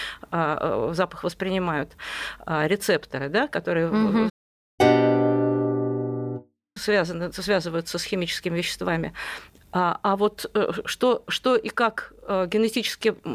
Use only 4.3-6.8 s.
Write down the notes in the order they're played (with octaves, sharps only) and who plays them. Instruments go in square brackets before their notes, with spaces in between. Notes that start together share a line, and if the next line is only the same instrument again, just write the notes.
[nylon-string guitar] B2 D4 G4 C5 D#5 F#5